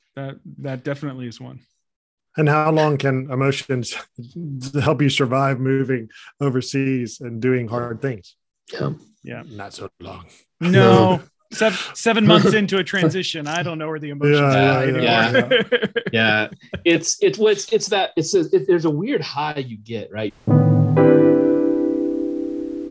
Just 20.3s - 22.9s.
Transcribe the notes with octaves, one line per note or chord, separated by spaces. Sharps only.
A2 D3 D#3 B3
C4 D4 E4 G4 B4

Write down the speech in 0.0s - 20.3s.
that that definitely is one And how long can emotions help you survive moving overseas and doing hard things? Yeah. Yeah. Not so long. no seven, seven months into a transition i don't know where the emotions Yeah, lie yeah, anymore. yeah it's it's what's it's that it's a, it, there's a weird high you get right